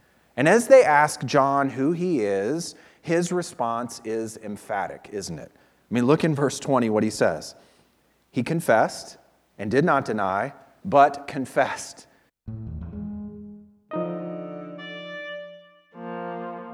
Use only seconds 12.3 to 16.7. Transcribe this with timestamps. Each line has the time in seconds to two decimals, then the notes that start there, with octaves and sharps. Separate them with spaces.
12.48 A2
12.67 D#2
12.81 E2
12.93 G#3
13.91 D3 F3 D#4 D#5
14.78 D5
15.95 F3 A#3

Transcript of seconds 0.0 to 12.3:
And as they ask John who he is, his response is emphatic, isn't it? I mean, look in verse 20 what he says. He confessed and did not deny, but confessed